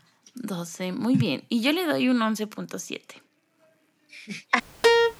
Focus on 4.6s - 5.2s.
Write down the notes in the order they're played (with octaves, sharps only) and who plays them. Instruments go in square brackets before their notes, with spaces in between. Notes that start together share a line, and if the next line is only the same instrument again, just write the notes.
[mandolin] A#4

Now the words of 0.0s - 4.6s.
12. Muy bien. Y yo le doy un 11.7.